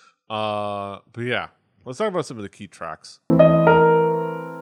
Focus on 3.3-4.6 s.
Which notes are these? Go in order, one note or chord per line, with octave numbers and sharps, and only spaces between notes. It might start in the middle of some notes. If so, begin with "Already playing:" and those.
Already playing: E3 A3 C4
D#5
A#4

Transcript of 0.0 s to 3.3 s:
Uh, but yeah, let's talk about some of the key tracks.